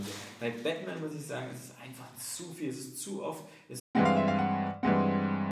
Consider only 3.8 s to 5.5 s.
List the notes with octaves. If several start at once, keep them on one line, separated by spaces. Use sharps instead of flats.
G2 E3 G#3 C4 F#5
F5
E5
F5
F#5
G2 E3 G#3 C4 F#5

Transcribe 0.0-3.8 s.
Und so. Bei Batman muss ich sagen, es ist einfach zu viel, es ist zu oft, es